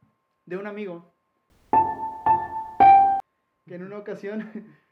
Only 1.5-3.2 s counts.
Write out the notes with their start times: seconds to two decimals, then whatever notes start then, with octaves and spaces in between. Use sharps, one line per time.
1.73 A5
2.26 A5
2.80 G5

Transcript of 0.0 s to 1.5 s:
de un amigo